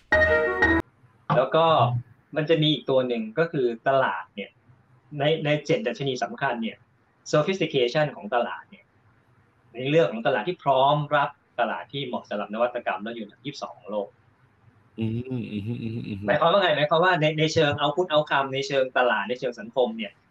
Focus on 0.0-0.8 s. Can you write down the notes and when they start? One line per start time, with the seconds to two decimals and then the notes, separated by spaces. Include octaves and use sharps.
0.12 D#5 A#6
0.29 A#4
0.46 F#4
0.62 E4 A#6